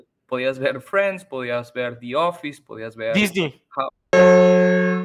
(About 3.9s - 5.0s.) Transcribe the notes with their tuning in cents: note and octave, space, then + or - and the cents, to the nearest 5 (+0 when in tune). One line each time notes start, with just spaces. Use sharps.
F#3 -20 A4 +0 C#5 -45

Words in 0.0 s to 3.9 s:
podías ver Friends, podías ver The Office, podías ver Disney.